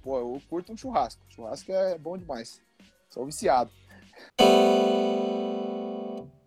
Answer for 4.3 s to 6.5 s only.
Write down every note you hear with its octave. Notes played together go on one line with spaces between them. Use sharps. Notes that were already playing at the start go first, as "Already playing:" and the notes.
G3 A3 B3 C5 F#5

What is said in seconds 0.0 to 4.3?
Pô, eu curto um churrasco. Churrasco é bom demais. Sou viciado.